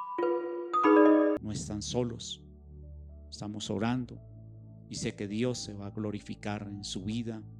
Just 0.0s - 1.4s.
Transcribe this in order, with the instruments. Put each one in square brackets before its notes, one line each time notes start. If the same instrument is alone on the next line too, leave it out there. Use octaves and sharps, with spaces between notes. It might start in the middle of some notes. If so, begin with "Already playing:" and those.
Already playing: [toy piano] B5 D6
F4 B4
D#6
D#4 G#4 B4 B5 D6
D5
D#5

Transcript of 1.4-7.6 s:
No están solos. Estamos orando y sé que Dios se va a glorificar en su vida